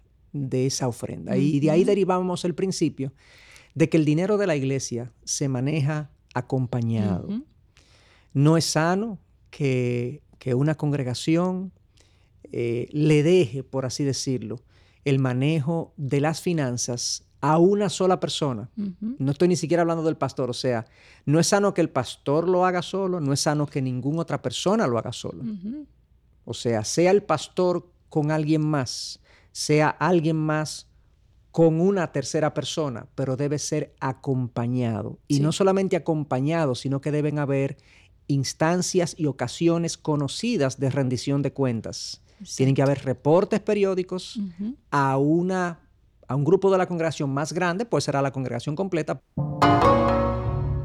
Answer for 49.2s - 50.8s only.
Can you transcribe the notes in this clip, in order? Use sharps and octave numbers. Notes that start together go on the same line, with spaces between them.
D3 F3
A1 G2 B2 G#3 D4 F4
C2 A#2 E3 A#3 C#5
F#3
G#1 C#2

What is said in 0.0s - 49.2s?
de esa ofrenda. Y de ahí derivamos el principio de que el dinero de la iglesia se maneja acompañado. No es sano que, una congregación eh, le deje, por así decirlo, el manejo de las finanzas a una sola persona. No estoy ni siquiera hablando del pastor, o sea, no es sano que el pastor lo haga solo, no es sano que ninguna otra persona lo haga solo. O sea, sea el pastor con alguien más, sea alguien más con una tercera persona, pero debe ser acompañado. Y no solamente acompañado, sino que deben haber instancias y ocasiones conocidas de rendición de cuentas. Tienen que haber reportes periódicos a una a un grupo de la congregación más grande, puede ser a la congregación completa,